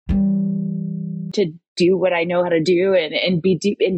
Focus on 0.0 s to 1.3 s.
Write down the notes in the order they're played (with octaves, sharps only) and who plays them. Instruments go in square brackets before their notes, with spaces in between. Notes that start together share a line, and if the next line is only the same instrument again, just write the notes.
[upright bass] E3 G3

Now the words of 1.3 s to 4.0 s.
to do what I know how to do and, and be deep and